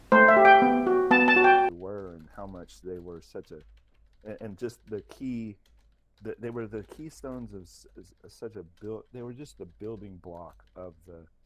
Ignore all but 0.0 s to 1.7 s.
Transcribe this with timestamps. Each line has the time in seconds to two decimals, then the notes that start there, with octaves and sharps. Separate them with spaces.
0.12 A3 C5
0.28 E5
0.37 G4
0.45 G5
0.62 B3
0.87 F#4
1.11 B3 A5
1.28 A5
1.36 F#4
1.44 G5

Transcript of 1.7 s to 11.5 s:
were and how much they were such a and, and just the key the, they were the keystones of such a build they were just the building block of the